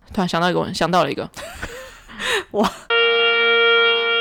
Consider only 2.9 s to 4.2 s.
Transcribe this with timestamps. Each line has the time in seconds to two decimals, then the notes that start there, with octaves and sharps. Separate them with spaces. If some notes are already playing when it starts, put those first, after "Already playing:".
Already playing: A#2 A#3 A#4
2.99 G#3
3.18 F3
3.37 A#2
3.55 A#2
3.75 G#3
3.94 F3